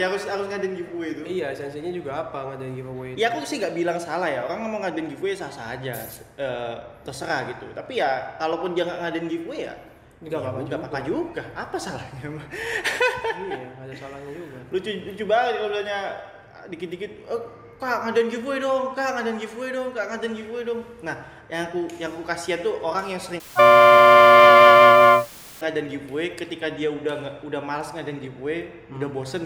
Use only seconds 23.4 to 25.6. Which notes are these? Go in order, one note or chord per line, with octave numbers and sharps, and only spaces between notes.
B2 D5 F5 C6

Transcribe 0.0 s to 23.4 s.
harus harus ngadain giveaway itu? Iya esensinya juga apa ngadain giveaway ya aku sih nggak bilang salah ya. Orang mau ngadain giveaway sah sah aja Eh, terserah gitu. Tapi ya kalaupun dia nggak ngadain giveaway ya Nggak ya apa-apa nggak apa-apa juga. apa salahnya iya nggak ada salahnya juga. Lucu lucu banget kalau bilangnya dikit-dikit oh, kak ngadain giveaway dong kak ngadain giveaway dong kak ngadain giveaway dong. Nah yang aku yang aku kasihan tuh orang yang sering